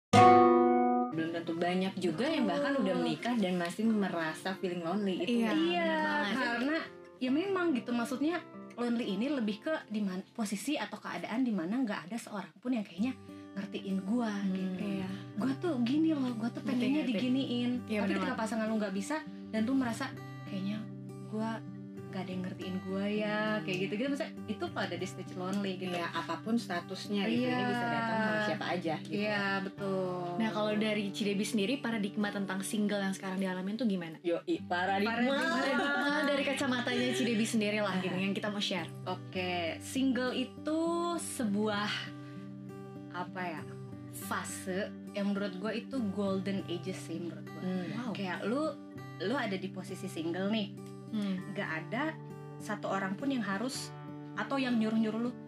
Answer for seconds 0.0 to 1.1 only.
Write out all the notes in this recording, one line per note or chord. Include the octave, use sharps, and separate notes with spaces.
B3 F4 F#4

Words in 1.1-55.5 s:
belum tentu banyak juga yang bahkan udah menikah dan masih merasa feeling lonely itu Iya. Iya, karena ya memang gitu maksudnya lonely ini lebih ke di posisi atau keadaan di mana nggak ada seorang pun yang kayaknya ngertiin gua gitu. Iya. Gua tuh gini loh, gua tuh pengennya diginiin. Iya, Tapi ketika pasangan lu nggak bisa dan lu merasa kayaknya gua gak ada yang ngertiin gua ya, kayak gitu gitu. Maksudnya itu pada di stage lonely gitu. ya apa pun statusnya gitu Iya. ini bisa datang sama siapa aja gitu Iya betul. Nah kalau dari Cidebi sendiri paradigma tentang single yang sekarang dialamin tuh gimana? yo paradigma Paradigma. Paradigma dari kacamatanya Cidebi sendiri lah gitu yang kita mau share. Oke, single itu sebuah apa ya fase yang menurut gue itu golden ages sih menurut gue. Hmm. Wow. Kayak lu lu ada di posisi single nih, Hmm. nggak ada satu orang pun yang harus atau yang nyuruh nyuruh lu